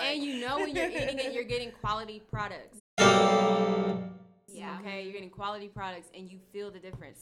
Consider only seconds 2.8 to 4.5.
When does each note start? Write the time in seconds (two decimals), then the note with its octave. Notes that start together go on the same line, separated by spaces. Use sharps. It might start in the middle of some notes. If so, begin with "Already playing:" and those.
2.98 B1 G3 A#3 A4 F5